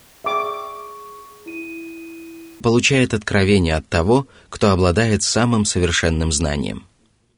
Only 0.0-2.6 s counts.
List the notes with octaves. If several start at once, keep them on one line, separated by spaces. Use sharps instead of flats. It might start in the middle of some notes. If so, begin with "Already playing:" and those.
G#4 E5 C#6 D6
E4 D#7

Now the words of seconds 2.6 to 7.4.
получает откровение от того, кто обладает самым совершенным знанием.